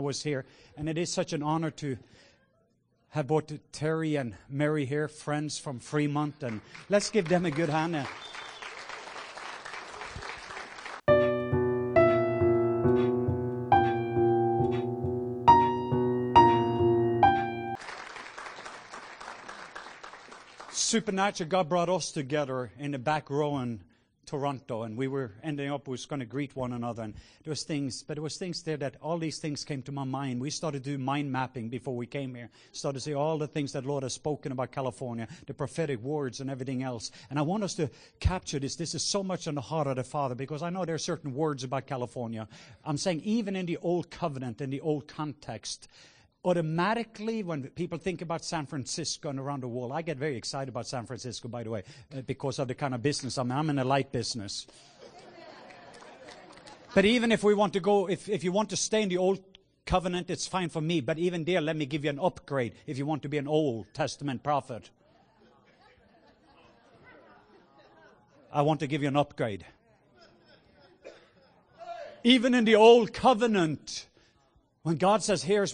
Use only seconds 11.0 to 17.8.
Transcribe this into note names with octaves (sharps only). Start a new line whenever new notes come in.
B2 D5
B2
A#2 E5
A#2
B2
B2
A#2 G5
A#2
B2
B2
B2 A#5
B2
A#2 A#5
A#2
A#2 G5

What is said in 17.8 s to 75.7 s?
Supernatural, God brought us together in the back row and Toronto, and we were ending up, we was going to greet one another, and there was things, but there was things there that all these things came to my mind. We started to do mind mapping before we came here. Started to see all the things that Lord has spoken about California, the prophetic words and everything else. And I want us to capture this. This is so much on the heart of the Father because I know there are certain words about California. I'm saying even in the old covenant, in the old context, automatically when people think about San Francisco and around the world, I get very excited about San Francisco, by the way, uh, because of the kind of business I'm in. I'm in a light business. but even if we want to go, if, if you want to stay in the old covenant, it's fine for me. But even there, let me give you an upgrade if you want to be an Old Testament prophet. I want to give you an upgrade. Even in the old covenant, when God says, here's